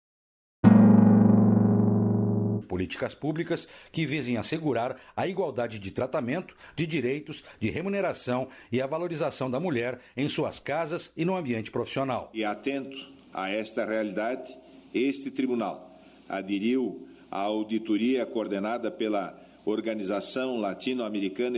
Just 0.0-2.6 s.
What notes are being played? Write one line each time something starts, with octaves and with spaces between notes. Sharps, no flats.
A2 F#3 G#3 A#3